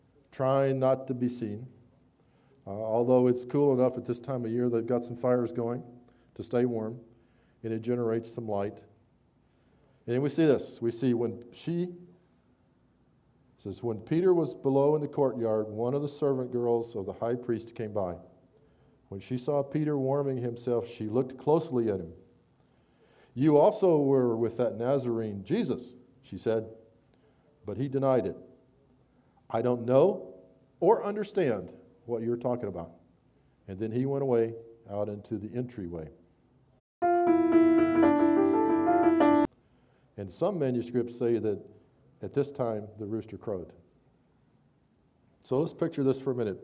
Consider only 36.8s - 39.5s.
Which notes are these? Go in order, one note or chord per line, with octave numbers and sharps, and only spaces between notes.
F4
E4
E4
E4
E4
D4
E4
G4
A4
E4
F4
E4
D4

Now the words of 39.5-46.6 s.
And some manuscripts say that at this time the rooster crowed. So let's picture this for a minute.